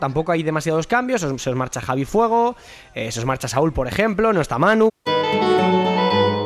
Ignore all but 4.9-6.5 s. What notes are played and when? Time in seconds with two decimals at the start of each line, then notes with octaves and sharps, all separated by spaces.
5.06 D#3 B4
5.23 A4
5.32 A3
5.41 F#4
5.58 F#3 A4
5.71 A4
5.84 D#4 A4
5.97 B4
6.10 G#2 B4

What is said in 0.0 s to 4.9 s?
Tampoco hay demasiados cambios. Se os marcha Javi Fuego, eh, se os marcha Saúl, por ejemplo, no está Manu.